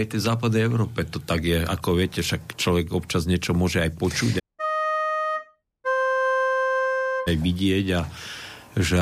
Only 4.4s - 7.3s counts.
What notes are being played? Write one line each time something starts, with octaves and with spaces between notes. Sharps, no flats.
D#5
C5